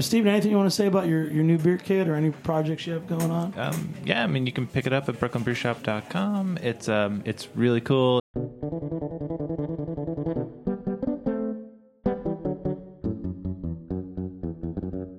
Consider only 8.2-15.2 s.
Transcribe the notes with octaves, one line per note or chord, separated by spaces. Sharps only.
B2 D3
D3
E3
D3
E3
D3
E3
D3
E3
D3
E3
D3
E3
D3
E3
D3
E3
D3
E3
B2 D3
G3 B3
G3 B3
C4
B3 D4
A3 C4
G3 B3
E3 G3
D3 F#3
D3 F#3
F#2 A2
F#2
F#2
E2
F#2
F#2
E2
E2
G2
F#2
F#2